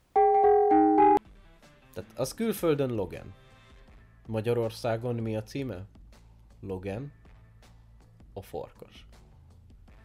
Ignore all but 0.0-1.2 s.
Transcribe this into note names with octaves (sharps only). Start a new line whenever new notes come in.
G#4 G5
G5
G#4 F#5
D#4 G5
G4 G#5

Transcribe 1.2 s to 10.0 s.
Tehát az külföldön Logan. Magyarországon mi a címe? Logan a farkas.